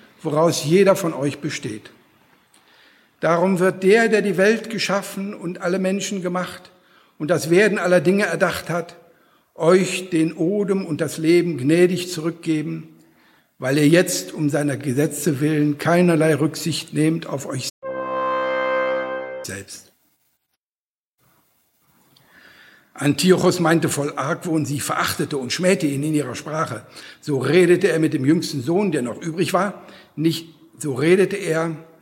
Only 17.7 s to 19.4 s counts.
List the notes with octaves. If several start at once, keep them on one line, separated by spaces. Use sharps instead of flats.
C2 C5